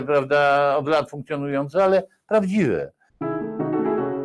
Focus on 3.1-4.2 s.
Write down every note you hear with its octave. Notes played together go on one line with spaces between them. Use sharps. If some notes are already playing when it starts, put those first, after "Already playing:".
D#3 E4 G#4
A3
D#3 D#4 F#4
F#4 A4
A3
E4 G#4
C#3 F#4 A4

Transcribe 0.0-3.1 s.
prawda, od lat funkcjonujące, ale prawdziwe.